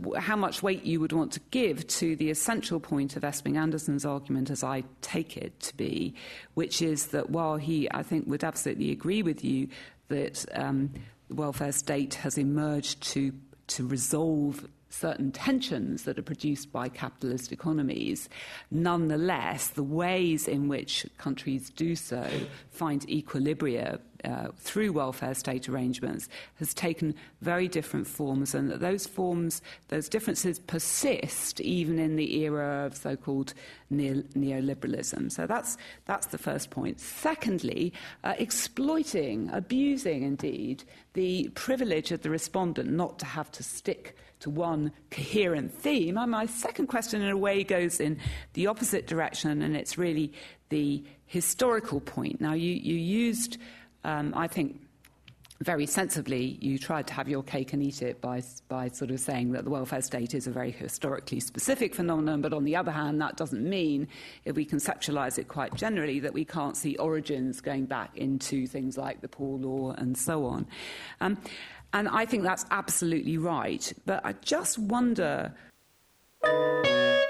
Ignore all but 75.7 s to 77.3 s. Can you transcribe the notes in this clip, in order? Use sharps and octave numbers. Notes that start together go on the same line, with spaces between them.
D3 D#4 B4 D#5 A6
B2 C#5